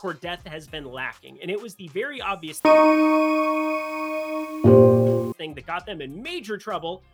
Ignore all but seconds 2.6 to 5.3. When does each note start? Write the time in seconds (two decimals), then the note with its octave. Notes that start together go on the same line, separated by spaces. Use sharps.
2.65 D#4 C#6 D#7
4.64 A#2 G4 C5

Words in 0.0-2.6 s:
court depth has been lacking, and it was the very obvious